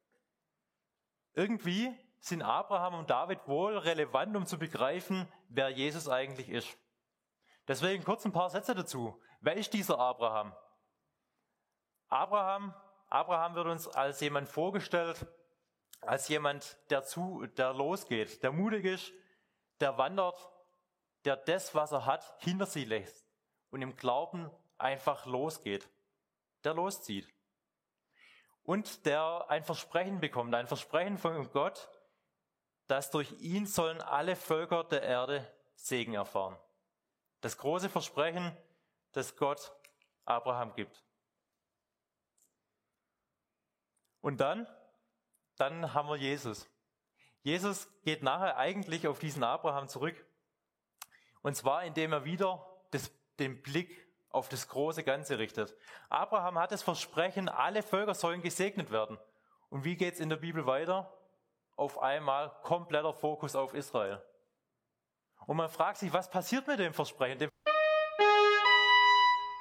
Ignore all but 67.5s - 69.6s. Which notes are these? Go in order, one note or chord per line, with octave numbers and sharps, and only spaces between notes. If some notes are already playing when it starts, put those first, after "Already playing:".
D#5
G#4
B5